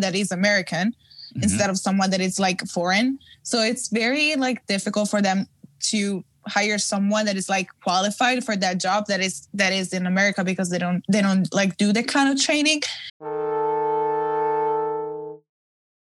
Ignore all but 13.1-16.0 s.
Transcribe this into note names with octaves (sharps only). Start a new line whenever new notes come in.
D#3 A4